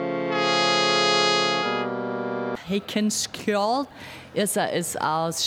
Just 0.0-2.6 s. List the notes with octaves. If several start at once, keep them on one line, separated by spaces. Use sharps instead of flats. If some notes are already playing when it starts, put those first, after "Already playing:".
Already playing: C#3 F3 A3 C#4
G#4
B2 G3 A#3